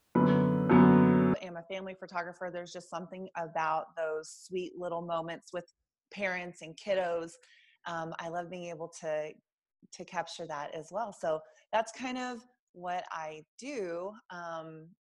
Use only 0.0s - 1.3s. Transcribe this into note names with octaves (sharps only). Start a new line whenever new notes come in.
F#2 D3 F#3 B3 B4
F#2 D3 F#3 B3